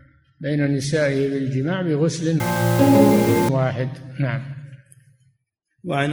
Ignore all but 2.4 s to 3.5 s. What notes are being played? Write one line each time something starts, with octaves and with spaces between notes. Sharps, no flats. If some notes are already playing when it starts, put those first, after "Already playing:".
Already playing: A#2 F3
C#4
G#3
A#3
F3 A#3